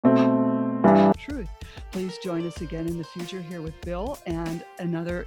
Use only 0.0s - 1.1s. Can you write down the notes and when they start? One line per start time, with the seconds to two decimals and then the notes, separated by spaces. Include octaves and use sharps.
0.04 B2 A3 C4
0.84 G2 E3 G3 D4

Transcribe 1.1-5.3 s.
Truth. Please join us again in the future here with Bill and another